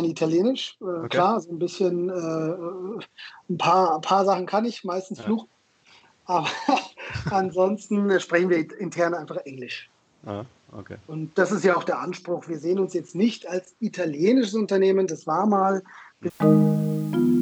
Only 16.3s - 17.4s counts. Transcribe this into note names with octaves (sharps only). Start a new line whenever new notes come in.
D#3 G#3 D#4 A#4 D#5
F3 B3 F4